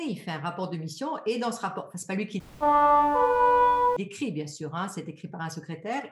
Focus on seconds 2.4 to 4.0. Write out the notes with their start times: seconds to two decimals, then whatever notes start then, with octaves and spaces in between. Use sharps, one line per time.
2.61 D4
3.15 B4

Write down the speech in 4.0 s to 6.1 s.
l'écrit, bien sûr, hein, c'est écrit par un secrétaire.